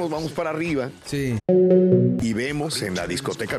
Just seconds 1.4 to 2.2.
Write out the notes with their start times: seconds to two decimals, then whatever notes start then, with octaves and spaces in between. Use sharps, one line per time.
1.49 F#3
1.70 F#3
1.92 B2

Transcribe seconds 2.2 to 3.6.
y vemos en la discoteca